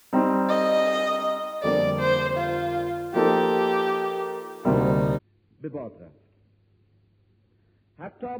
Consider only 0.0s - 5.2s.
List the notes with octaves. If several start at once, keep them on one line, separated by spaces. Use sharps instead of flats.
G3 C4 D#4
D#5
F2 D3 G3 A#3 D5
C5
F4
F3 A#3 D#4 G4 A4
D2 C3 G3 A#3 D#4